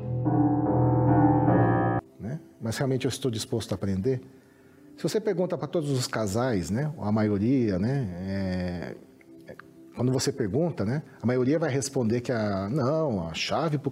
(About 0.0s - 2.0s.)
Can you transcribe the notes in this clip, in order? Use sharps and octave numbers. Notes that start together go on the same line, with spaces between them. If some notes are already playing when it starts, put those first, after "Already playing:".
Already playing: E1
D#2 D3
E1
D#2 D3
A#1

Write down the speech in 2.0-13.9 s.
né? mas realmente eu estou disposto a aprender? Se você pergunta para todos os casais, né, a maioria, né, é, é, quando você pergunta, né, a maioria vai responder que a, não, a chave para o